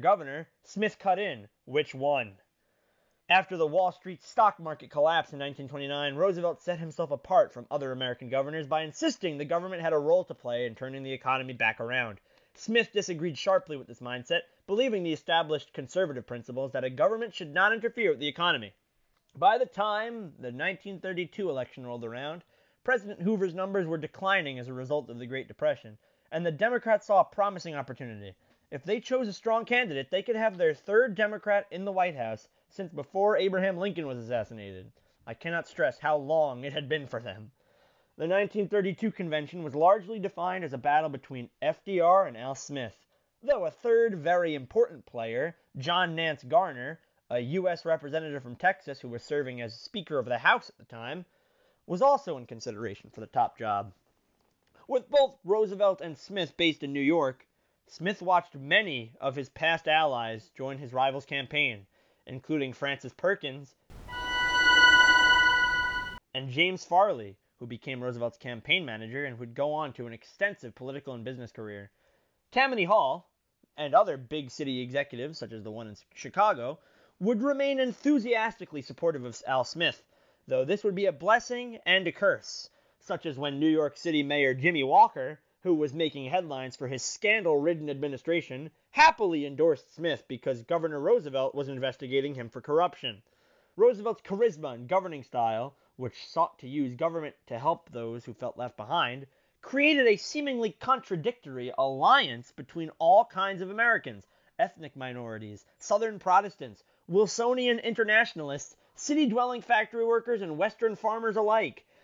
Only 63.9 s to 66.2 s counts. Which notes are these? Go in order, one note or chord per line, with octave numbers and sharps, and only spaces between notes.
B5 F#6